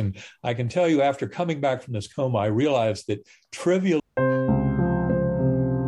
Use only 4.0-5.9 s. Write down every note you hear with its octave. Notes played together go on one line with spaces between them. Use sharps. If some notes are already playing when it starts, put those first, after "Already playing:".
C3 C5
C#2
F3
C#2 C5
C3